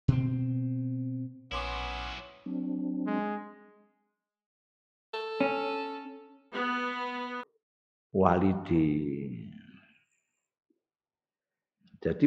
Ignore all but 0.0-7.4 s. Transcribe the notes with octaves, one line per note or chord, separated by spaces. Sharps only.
B2 C4
A#1 F#3 B3 C#4 E4 C6 D6
F#3 C4 D4
G#3
A4
C#4
B3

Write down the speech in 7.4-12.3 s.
walidi. Jadi